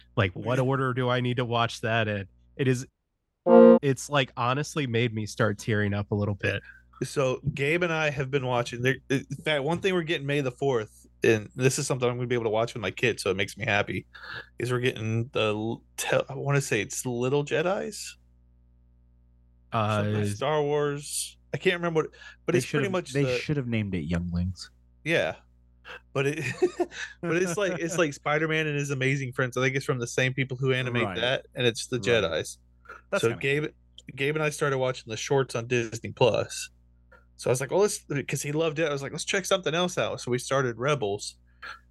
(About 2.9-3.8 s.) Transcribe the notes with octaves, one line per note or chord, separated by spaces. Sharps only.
F3 A#3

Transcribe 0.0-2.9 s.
Like, what order do I need to watch that in? It is.